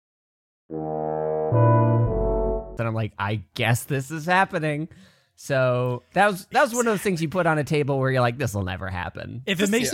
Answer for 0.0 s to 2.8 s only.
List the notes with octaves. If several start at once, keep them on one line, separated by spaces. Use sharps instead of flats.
D#2
A#2 D4 E4 B4
F#1 F#3 A3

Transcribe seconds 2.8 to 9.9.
and I'm like, I guess this is happening. So that was that was one of those things you put on a table where you're like, this will never happen. If it makes